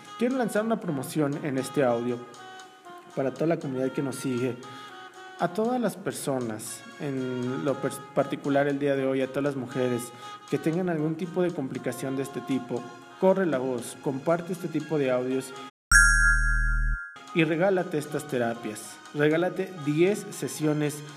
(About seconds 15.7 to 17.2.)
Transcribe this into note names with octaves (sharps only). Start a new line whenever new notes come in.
D#1 F6 G6 G#6